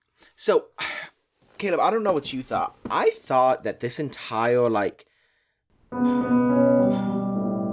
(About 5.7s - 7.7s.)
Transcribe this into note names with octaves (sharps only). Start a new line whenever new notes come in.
C#2 B3
B2 B3
B2 C#4
G3
G3
A2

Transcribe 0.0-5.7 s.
so Caleb, I don't know what you thought. I thought that this entire like